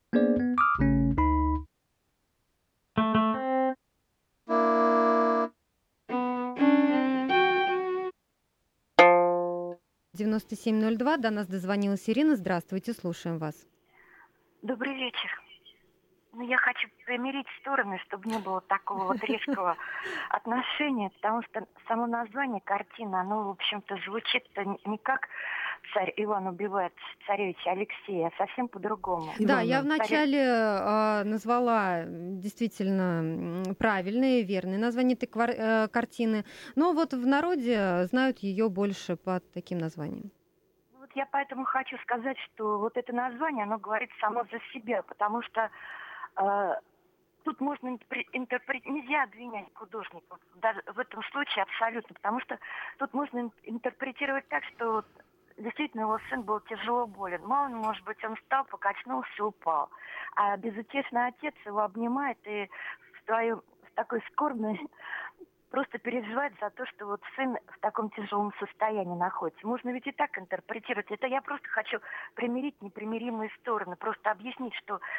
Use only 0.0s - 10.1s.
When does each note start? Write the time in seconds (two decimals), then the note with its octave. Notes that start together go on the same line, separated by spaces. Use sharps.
0.13 A#3 B3 D4 G#4 C5 D5
0.40 B3
0.58 D6 D#6 F6
0.79 A1 C#3 A3 C#4
1.17 D2 D#4 B5
2.98 A3
3.15 A3
3.34 C4
4.49 A#3 D4 E4
6.09 B3
6.56 C#4 D4
6.91 C4
7.30 F#4 G5
7.68 F#4
8.99 F3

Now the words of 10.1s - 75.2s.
9702. До нас дозвонилась Ирина. Здравствуйте, слушаем вас. Добрый вечер. Ну, я хочу примирить стороны, чтобы не было такого вот резкого отношения, потому что само название картины, оно, в общем-то, звучит не как царь Иван убивает царевича Алексея, а совсем по-другому. Да, я вначале э, назвала действительно правильное и верное название этой квар- э, картины, но вот в народе знают ее больше под таким названием. Вот я поэтому хочу сказать, что вот это название, оно говорит само за себя, потому что э, тут можно интерпретировать, нельзя обвинять художников, даже в этом случае абсолютно, потому что тут можно интерпретировать так, что действительно его сын был тяжело болен. Мало, может быть, он встал, покачнулся, упал. А безутешный отец его обнимает и в, своем, в такой скорбной просто переживает за то, что вот сын в таком тяжелом состоянии находится. Можно ведь и так интерпретировать. Это я просто хочу примирить непримиримые стороны, просто объяснить, что